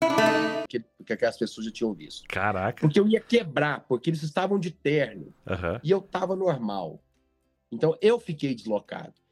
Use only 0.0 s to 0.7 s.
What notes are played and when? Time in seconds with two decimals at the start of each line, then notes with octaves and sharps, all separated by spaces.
0.02 E4
0.10 D4
0.18 A3
0.26 D#4